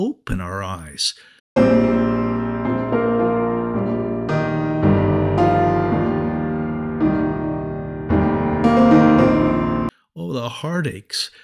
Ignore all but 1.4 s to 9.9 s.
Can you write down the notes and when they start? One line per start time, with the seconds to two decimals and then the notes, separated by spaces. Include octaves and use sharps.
1.56 A#1 A#2 G3 C4 C5
2.65 A#1 A#2 F3 C4 C5
2.92 A#3 A#4
3.19 F3 F4
3.74 A#1 A#2 G3
4.29 D#3 D#4
4.83 G1 G2 D#3 G3
5.38 F3 F4
5.92 D#2 D#3 G3
7.00 C2 A#2 D#3 G3 D#4
8.09 F1 D#2 D#3 G3
8.64 A#3
8.77 C4
8.91 D#3 D#4
9.18 A#1 A#2 F3 C4